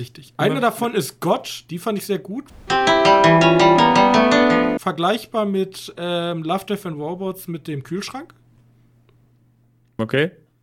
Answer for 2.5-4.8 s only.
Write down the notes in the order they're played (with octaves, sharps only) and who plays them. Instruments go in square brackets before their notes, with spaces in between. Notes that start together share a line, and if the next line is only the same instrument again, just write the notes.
[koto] C4 [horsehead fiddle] G4
[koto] E4
G3
E3
[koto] C#4 [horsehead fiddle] F4
[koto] G3
[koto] A#3 [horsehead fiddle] B3
[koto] G3
A3
D4
F3